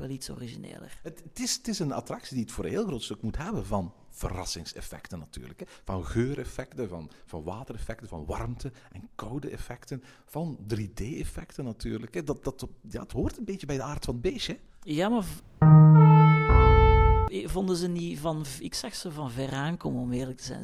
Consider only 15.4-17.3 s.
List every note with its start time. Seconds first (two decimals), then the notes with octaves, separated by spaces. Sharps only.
15.62 D#3
15.96 A4
16.49 F1 B1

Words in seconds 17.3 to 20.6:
vonden ze niet van... Ik zag ze van ver aankomen, om eerlijk te zijn.